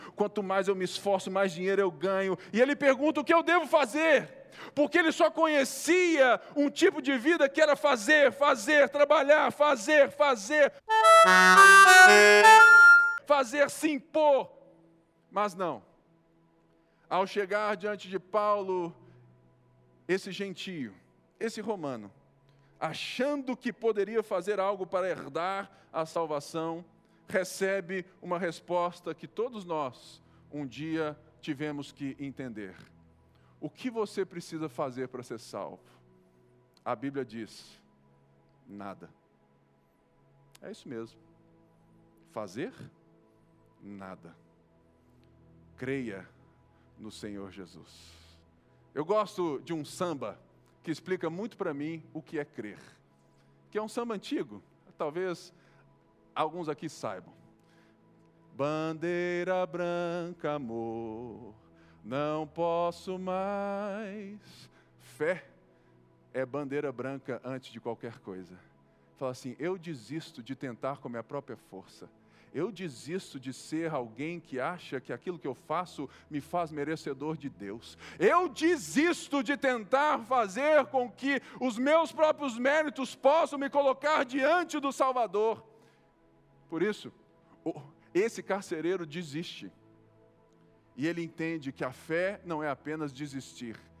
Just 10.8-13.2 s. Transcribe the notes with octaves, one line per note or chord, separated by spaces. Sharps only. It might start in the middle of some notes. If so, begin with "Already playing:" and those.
A4
E5
F#3
G4
F#4
G#3
A4
F6